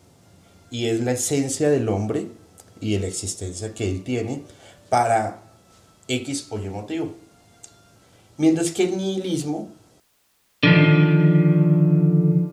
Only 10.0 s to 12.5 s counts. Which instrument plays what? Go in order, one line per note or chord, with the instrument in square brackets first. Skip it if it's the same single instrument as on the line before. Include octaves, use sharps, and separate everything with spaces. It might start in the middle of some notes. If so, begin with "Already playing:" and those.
[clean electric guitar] D3 D#3 F3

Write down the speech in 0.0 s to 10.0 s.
Y es la esencia del hombre y de la existencia que él tiene para X o Y motivo. Mientras que el nihilismo